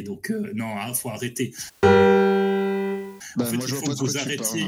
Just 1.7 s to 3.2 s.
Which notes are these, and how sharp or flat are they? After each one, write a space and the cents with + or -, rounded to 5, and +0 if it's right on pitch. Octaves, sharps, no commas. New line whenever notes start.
G3 +0 A#4 +45